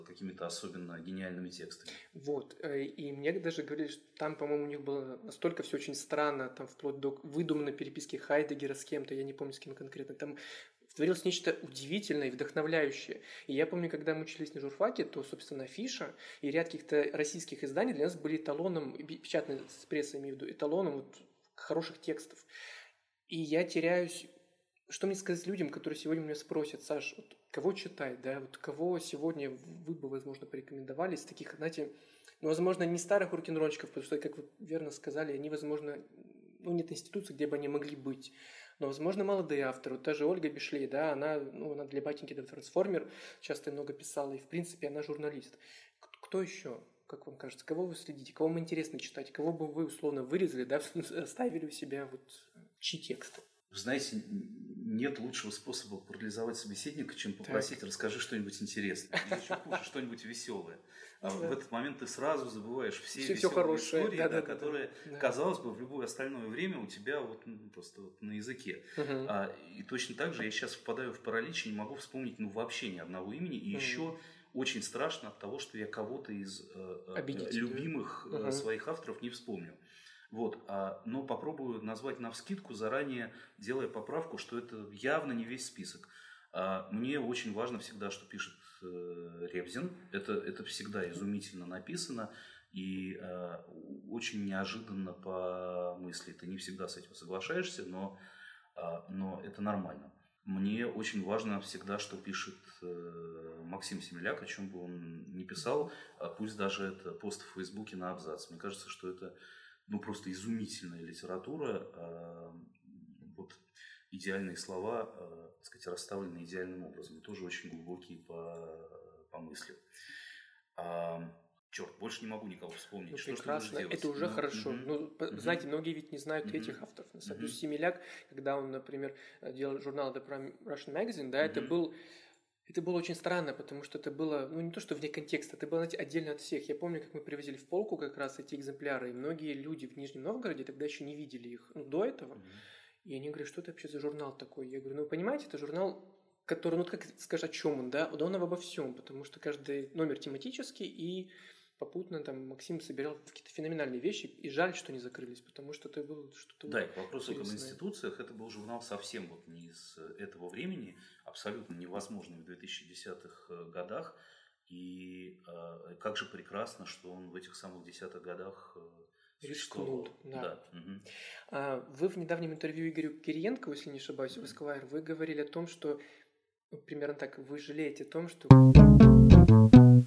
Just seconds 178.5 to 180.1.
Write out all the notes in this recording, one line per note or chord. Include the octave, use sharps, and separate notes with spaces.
C3
C2 D3 E3 G#3
B1 C3 A3
D#1 D#2 B2 F3
A2
B2 B3